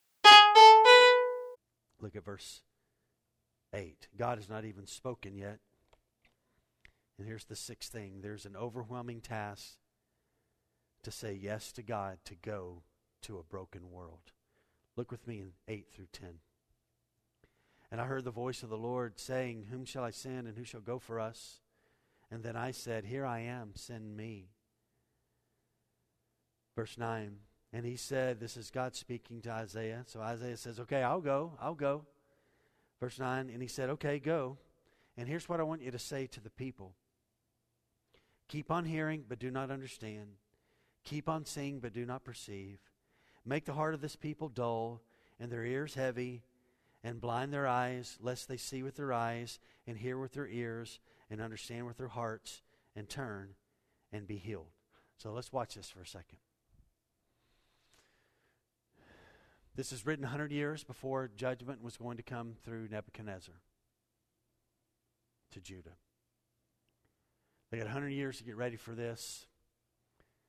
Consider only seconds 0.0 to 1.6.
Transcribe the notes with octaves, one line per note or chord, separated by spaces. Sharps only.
G#4
A4
B4